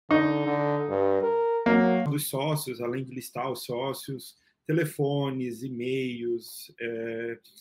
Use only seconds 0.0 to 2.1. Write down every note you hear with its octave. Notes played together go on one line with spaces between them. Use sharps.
D3 D#4
D3
G2
A#4
F#3 A#3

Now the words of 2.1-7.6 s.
dos sócios, além de listar os sócios, telefones, e-mails, é,